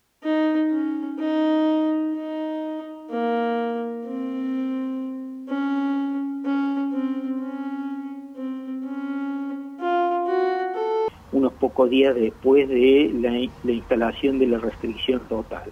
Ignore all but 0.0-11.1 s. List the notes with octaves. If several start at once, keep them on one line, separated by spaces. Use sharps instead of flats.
D#4
C#4
D#4
D#4
A#3
C4
C#4
C#4
C4
C#4
C4
C#4
F4
F#4
A4